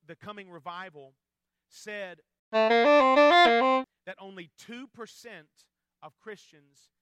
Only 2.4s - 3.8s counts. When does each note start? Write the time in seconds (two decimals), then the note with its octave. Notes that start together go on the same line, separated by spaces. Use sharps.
2.54 A3
2.70 A#3
2.85 D4
3.01 C4
3.16 D4
3.31 F4
3.47 A#3
3.61 C4